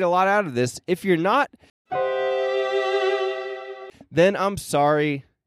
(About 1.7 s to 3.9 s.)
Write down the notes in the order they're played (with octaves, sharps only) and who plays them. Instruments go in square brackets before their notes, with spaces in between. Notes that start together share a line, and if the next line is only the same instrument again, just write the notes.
[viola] G4 E5 [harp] C5 D#5 F#5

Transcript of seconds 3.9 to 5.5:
then I'm sorry.